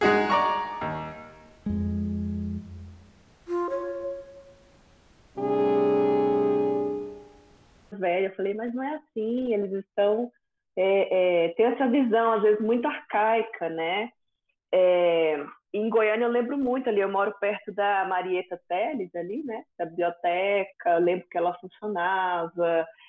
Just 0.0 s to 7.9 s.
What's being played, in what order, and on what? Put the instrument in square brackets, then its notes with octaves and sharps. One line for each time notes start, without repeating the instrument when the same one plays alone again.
[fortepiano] G#3 D#4 F#4 G#4
D5 A#5 C#6
D#2
[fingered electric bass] F2 G#3
[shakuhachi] F4
C#5
[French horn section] A2 C3 G3 D4 G#4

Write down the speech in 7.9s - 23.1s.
velha. Eu falei, mas não é assim, eles estão. É, é, tem essa visão, às vezes, muito arcaica, né? É, em Goiânia eu lembro muito ali, eu moro perto da Marieta Teles ali, né? Da biblioteca, lembro que ela funcionava.